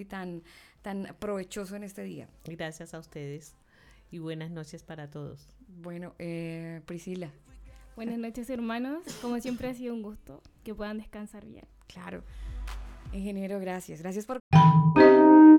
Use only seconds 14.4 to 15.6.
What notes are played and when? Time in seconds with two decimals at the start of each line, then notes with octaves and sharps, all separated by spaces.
14.53 C3 D#3 E3 G5 B5
14.96 C3 C#4 D#4 G4 C5 D#5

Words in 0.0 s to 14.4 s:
tan, tan provechoso en este día. Gracias a ustedes y buenas noches para todos. Bueno, eh, Priscila, Buenas noches, hermanos. Como siempre ha sido un gusto que puedan descansar bien. claro. Ingeniero, gracias. Gracias por